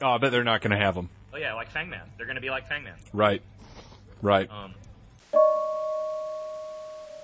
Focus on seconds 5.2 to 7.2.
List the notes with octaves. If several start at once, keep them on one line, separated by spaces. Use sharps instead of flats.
D5 D#5 C#6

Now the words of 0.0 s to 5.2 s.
Oh, I bet they're not going to have them. oh yeah, like Fangman. They're going to be like Fangman. Right, right. Um,